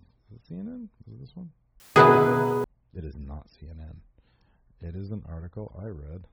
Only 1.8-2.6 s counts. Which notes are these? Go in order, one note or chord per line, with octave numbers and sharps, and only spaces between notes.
B2 F#3 B3 E4 G#4 B4